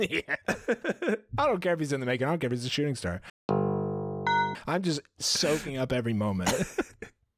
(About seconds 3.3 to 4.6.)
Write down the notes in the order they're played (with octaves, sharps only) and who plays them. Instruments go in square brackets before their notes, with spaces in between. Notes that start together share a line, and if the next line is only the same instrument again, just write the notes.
[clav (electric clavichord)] G1
[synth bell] A#5 F#6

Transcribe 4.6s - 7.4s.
I'm just soaking up every moment.